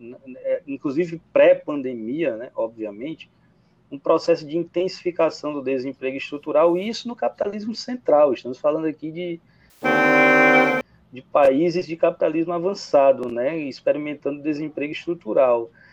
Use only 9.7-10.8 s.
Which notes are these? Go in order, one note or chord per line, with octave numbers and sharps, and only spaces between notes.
D#2 D3 C4